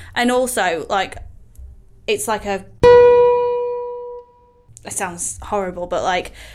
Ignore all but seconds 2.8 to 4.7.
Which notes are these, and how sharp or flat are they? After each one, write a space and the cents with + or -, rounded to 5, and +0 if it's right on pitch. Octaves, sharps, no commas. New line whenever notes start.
B4 -25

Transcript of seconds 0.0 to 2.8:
and also like it's like a.